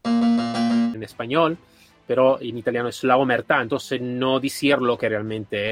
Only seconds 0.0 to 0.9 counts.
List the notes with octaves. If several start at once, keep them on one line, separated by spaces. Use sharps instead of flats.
A#2
A#2
A#2
A#2 G5
A#2